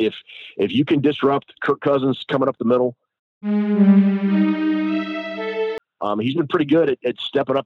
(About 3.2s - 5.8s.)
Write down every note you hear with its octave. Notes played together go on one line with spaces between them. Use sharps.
G#3
G3
D#4
E5
A4